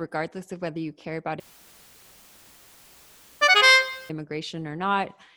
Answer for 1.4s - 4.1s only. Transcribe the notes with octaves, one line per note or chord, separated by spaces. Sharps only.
D5
F#5
G#4
C5